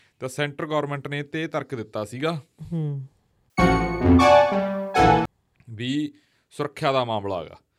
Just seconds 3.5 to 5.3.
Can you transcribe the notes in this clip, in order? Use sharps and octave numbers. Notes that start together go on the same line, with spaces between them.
A1 F3 F#4 C#7
F2 B2
D5 F#5 G#5 A5 C#6 D6
G3
A#1 E3 A#3 A4 F#5 G#5